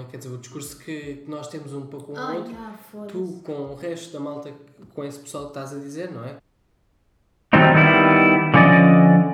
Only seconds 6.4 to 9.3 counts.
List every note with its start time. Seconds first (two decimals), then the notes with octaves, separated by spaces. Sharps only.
7.53 D#3 F#3 G3 A3 C4 D#4
7.75 D#3 G3 B3 E4
8.54 D3 F3 C#4 G4 D5 D#5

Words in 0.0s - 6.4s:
Quer dizer, o discurso que nós temos um pouco um ao Ai, outro, ah, foda-se. tu com o resto da malta, com esse pessoal que estás a dizer, não é?